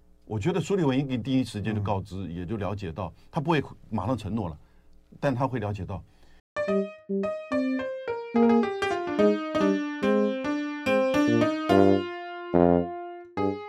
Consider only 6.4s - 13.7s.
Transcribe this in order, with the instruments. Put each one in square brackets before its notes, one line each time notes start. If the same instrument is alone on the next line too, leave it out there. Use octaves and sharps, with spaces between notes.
[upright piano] D5
[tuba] G3 [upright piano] D#5
[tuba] G3
[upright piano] D#5
[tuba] C4 [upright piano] D5
[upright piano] C5
A#4
[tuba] A#3 [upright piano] G#4
[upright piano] A#4
G#4
G4
G4
F4
D4
[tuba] G#3 [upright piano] D#4
[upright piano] D#4
[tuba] G3 [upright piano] D4
[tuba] G#3 [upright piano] C4
[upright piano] D4
[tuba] G#3 [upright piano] C4
[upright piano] D4
[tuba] A#2
[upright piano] D#4
[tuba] G2 [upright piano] F4
[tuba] F2
[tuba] G2 [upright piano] G#4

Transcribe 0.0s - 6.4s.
我觉得苏立文一定第一时间就告知，嗯、也就了解到，他不会马上承诺了，但他会了解到